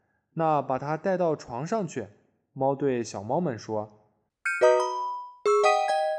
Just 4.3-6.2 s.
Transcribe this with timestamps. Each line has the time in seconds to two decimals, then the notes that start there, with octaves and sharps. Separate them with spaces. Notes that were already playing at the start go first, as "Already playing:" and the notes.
4.45 F6 G6 C#7 D#7
4.61 F#4 B4 D#5 A#5 D#6
4.80 B5
5.46 G#4 C#6 E6
5.64 D#5 F#5 G5 D#6 B6 D#7
5.88 D#5 G5 G#6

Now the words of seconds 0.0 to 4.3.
那把它带到床上去。猫对小猫们说。